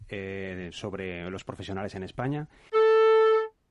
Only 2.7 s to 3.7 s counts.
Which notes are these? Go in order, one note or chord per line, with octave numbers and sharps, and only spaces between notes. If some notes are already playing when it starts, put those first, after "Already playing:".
A4